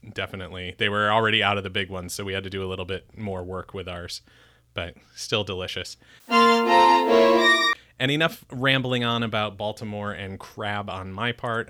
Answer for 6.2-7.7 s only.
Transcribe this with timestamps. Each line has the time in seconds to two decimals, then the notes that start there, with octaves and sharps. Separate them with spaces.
6.30 A#3 C6 F6 A6
6.66 C4 F4 A4 A#5
7.07 A#3 E4 F4 A#4 C#5
7.40 D6 A#6